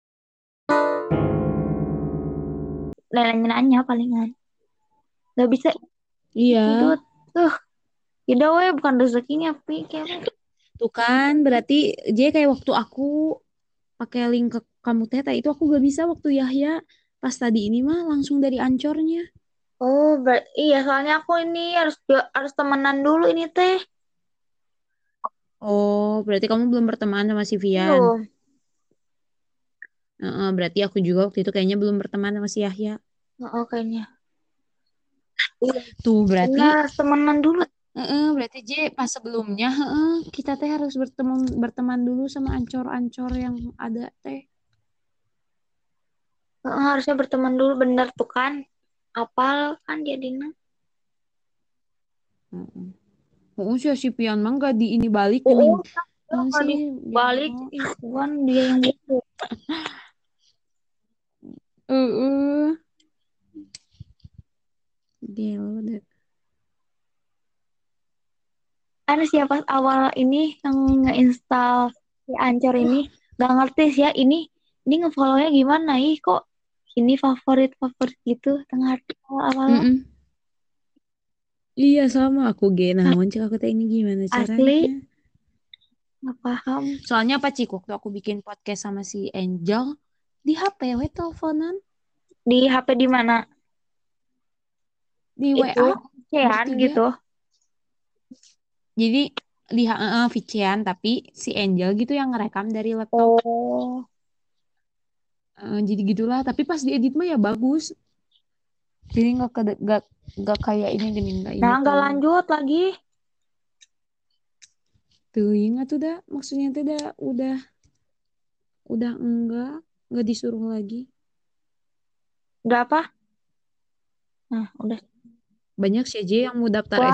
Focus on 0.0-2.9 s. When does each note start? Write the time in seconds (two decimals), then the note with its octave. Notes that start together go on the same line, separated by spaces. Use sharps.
0.69 D4 F4 A4 B4 D#5
1.11 G#1 D2 E3 G#3 C#4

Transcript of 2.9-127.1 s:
Nanya-nanya palingan. Gak bisa Iya. hidup tuh. Tidak weh, bukan rezekinya, Pi. Kayak Tuh kan, berarti J kayak waktu aku pakai link ke kamu teh, teh, itu aku gak bisa waktu Yahya. Pas tadi ini mah langsung dari ancornya. Oh, ber- iya soalnya aku ini harus harus temenan dulu ini teh. Oh, berarti kamu belum berteman sama si Vian. Belum. Heeh, berarti aku juga waktu itu kayaknya belum berteman sama si Yahya. Oh, kayaknya. Tuh, berarti Enggak, harus temenan dulu. Heeh, berarti J pas sebelumnya heeh, kita teh harus berteman berteman dulu sama ancor-ancor yang ada teh. Heeh, harusnya berteman dulu bener tuh kan. Apal kan jadinya. Heeh. Oh, si si Pian mah nggak di ini balik Oh, nih. kalau sih dibalik bego. Iwan dia yang gitu. Heeh. Gelo deh. Anu siapa awal ini yang nge-install si Ancor ini gak ngerti sih ya ini ini ngefollownya gimana ih kok ini favorit favorit gitu tengah awal Mm-mm. Iya sama aku ge namun cek aku teh ini gimana caranya. Asli. nggak paham Soalnya apa Cik waktu aku bikin podcast sama si Angel di HP we teleponan di HP di mana di Itu. WA. Cean gitu Jadi di uh, Vician tapi si Angel gitu yang ngerekam dari laptop. oh Eh, jadi gitulah tapi pas diedit mah ya bagus jadi nggak nggak nggak kayak ini gini nggak ini nah nggak tuh. lanjut lagi tuh ingat udah maksudnya tuh udah udah udah enggak nggak disuruh lagi udah apa nah udah banyak sih aja yang mau daftar Wah.